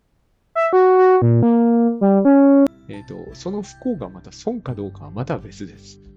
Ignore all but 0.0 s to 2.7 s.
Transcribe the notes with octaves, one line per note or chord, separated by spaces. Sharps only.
E5
F#4
F#4
A#2
A#3
G3
C#4